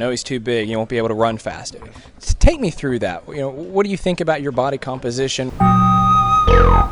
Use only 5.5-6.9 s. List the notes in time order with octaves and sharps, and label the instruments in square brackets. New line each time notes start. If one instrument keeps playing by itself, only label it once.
[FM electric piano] A#2 F#3 G5 [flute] D#6
[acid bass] F1 [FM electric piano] A#4 B4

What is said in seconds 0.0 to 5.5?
Oh, he's too big. You won't be able to run fast. Take me through that. You know, what do you think about your body composition?